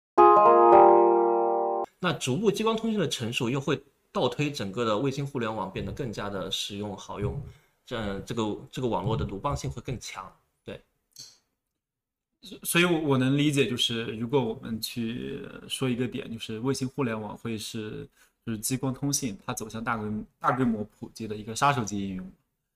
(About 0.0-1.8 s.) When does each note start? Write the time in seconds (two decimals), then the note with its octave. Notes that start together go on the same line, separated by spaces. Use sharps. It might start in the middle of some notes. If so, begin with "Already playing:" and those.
0.18 F4 G#4
0.36 G#3
0.45 A#3
0.72 G3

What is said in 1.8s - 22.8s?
那逐步激光通信的成熟又会倒推整个的卫星互联网变得更加的实用好用，这这个这个网络的鲁棒性会更强。对，所以，我我能理解，就是如果我们去说一个点，就是卫星互联网会是就是激光通信它走向大规大规模普及的一个杀手级应用。